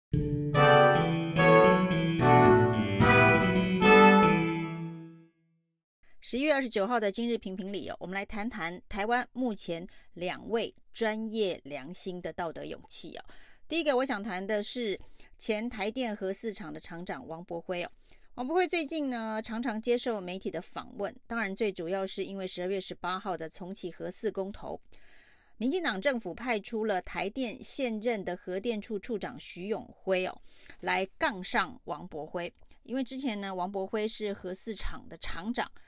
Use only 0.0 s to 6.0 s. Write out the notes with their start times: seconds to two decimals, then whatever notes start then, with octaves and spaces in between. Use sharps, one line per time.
0.13 D3
0.54 C#3 B3 F#4 A4 D5 G5
0.95 E3
1.36 E3 B3 F#4 A4 C#5
1.64 F#3
1.90 E3
2.19 B2 A3 D4 F#4
2.45 A2
2.72 G2
3.00 A2 B3 E4 G4 B4
3.27 F#3
3.34 E3
3.41 F#3
3.55 F#3
3.81 G3 B3 D4 A4
4.22 E3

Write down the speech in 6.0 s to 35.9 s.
十一月二十九号的今日评评理哦，我们来谈谈台湾目前两位专业良心的道德勇气哦。第一个，我想谈的是前台电核四厂的厂长王博辉哦。王博辉最近呢，常常接受媒体的访问，当然最主要是因为十二月十八号的重启核四公投，民进党政府派出了台电现任的核电处处长徐永辉哦，来杠上王博辉。因为之前呢，王博辉是核四厂的厂长，